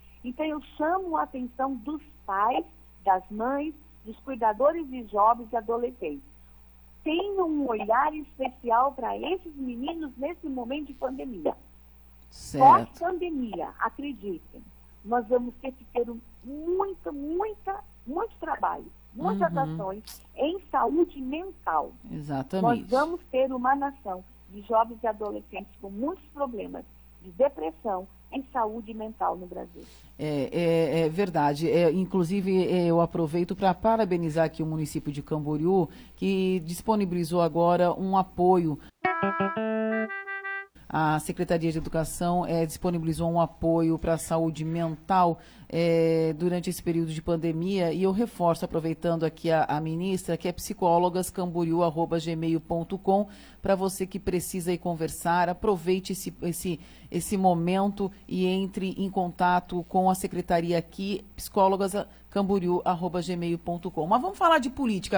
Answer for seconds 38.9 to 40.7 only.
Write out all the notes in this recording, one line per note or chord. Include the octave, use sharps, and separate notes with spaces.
E4 F#4
G3
G3
A3
G4
G4
G4
G4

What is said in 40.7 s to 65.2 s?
A Secretaria de Educação é, disponibilizou um apoio para a saúde mental é, durante esse período de pandemia. E eu reforço, aproveitando aqui a, a ministra, que é psicólogascamboriú.gmail.com, para você que precisa ir conversar, aproveite esse, esse, esse momento e entre em contato com a secretaria aqui, psicólogascamboriú.gmail.com. Mas vamos falar de política